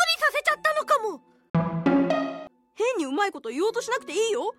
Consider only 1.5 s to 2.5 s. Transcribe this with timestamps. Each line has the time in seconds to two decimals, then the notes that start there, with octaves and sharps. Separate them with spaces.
1.55 E3
1.86 F3 C#4
2.10 D#5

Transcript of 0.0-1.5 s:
させちゃったのかも。